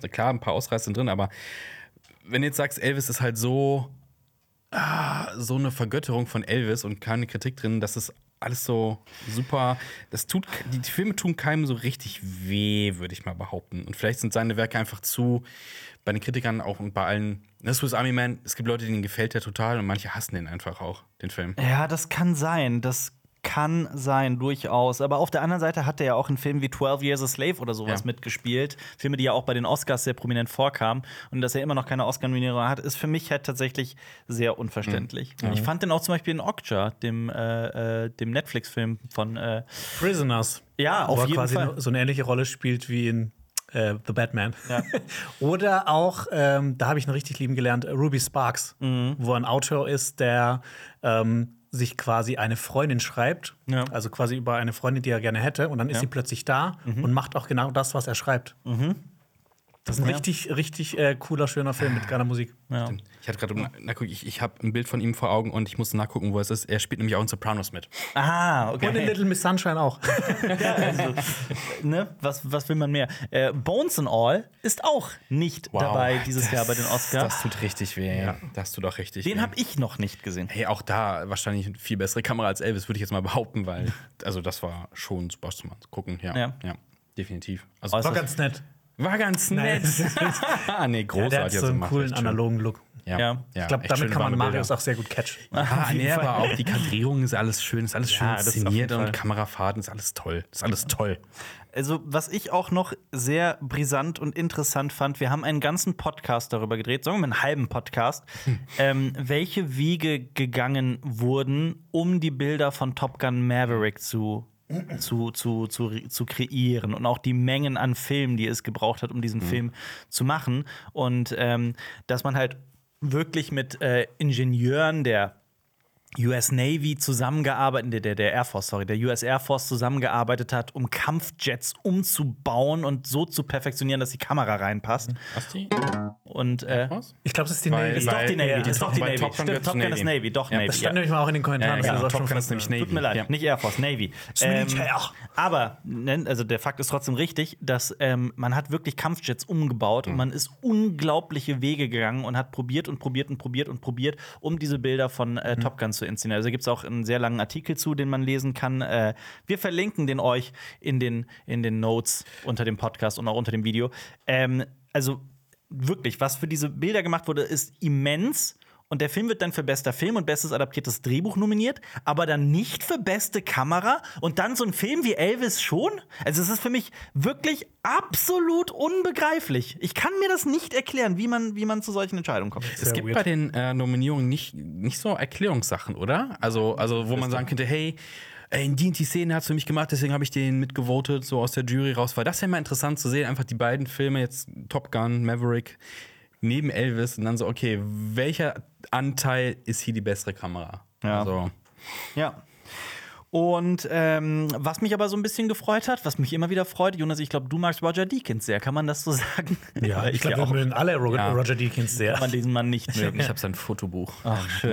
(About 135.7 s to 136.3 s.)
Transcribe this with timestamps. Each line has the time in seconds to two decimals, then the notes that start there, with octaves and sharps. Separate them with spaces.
135.72 G#3
135.77 B2
135.82 C#3
135.87 G2
135.92 G#2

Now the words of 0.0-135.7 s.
Na Klar, ein paar Ausreißer sind drin, aber wenn du jetzt sagst, Elvis ist halt so, ah, so eine Vergötterung von Elvis und keine Kritik drin, das ist alles so super. Das tut, die, Filme tun keinem so richtig weh, würde ich mal behaupten. Und vielleicht sind seine Werke einfach zu, bei den Kritikern auch und bei allen, das Swiss Army Man, es gibt Leute, denen gefällt der total und manche hassen den einfach auch, den Film. Ja, das kann sein. Das kann sein, durchaus. Aber auf der anderen Seite hat er ja auch in Filmen wie 12 Years a Slave oder sowas Ja. mitgespielt. Filme, die ja auch bei den Oscars sehr prominent vorkamen. Und dass er immer noch keine Oscar-Nominierung hat, ist für mich halt tatsächlich sehr unverständlich. Ich fand den auch zum Beispiel in Okja, dem, äh, äh, dem Netflix-Film von. Äh, Prisoners. Ja, wo auf er jeden quasi Fall. so eine ähnliche Rolle spielt wie in äh, The Batman. Ja. Oder auch, ähm, da habe ich ihn richtig lieben gelernt, Ruby Sparks, Mhm. wo ein Autor ist, der ähm, sich quasi eine Freundin schreibt, Ja. also quasi über eine Freundin, die er gerne hätte, und dann ist Ja. Mhm. sie plötzlich da und macht auch genau das, was er schreibt. Das ist ein Ja. richtig, richtig äh, cooler, schöner Film mit geiler Musik. ja. Ich hatte gerade, na, guck, ich, ich habe ein Bild von ihm vor Augen und ich musste nachgucken, wo es ist. Er spielt nämlich auch in Sopranos mit. Ah, okay. Und in Little Miss Sunshine auch. also, ne, was, was will man mehr? Äh, Bones and All ist auch nicht dabei dieses das- Jahr bei den Oscars. Das tut richtig weh. Ja. Das tut auch richtig Den weh. habe ich noch nicht gesehen. Hey, auch da wahrscheinlich eine viel bessere Kamera als Elvis, würde ich jetzt mal behaupten, weil, also das war schon super zum Gucken, ja. Ja. Ja, definitiv. Also, War ganz nett. War ganz Nein. nett. nee, Ja, großartig. der hat so also einen macht coolen analogen Look. Ja, Ja. Ich glaube, damit kann man Marius Bilder. auch sehr gut catchen. Ah, nee, aber auch die Kadrierung ist alles schön, ist alles schön Ja, inszeniert und. Kamerafahrten ist alles toll. Ist alles toll. Also, was ich auch noch sehr brisant und interessant fand, wir haben einen ganzen Podcast darüber gedreht, sagen wir mal einen halben Podcast, ähm, welche Wege gegangen wurden, um die Bilder von Top Gun Maverick zu, zu, zu, zu, zu kreieren und auch die Mengen an Filmen, die es gebraucht hat, um diesen Film zu machen. Und ähm, dass man halt wirklich mit äh, Ingenieuren der US Navy zusammengearbeitet, der, der, der Air Force, sorry, der US Air Force zusammengearbeitet hat, um Kampfjets umzubauen und so zu perfektionieren, dass die Kamera reinpasst. Was die?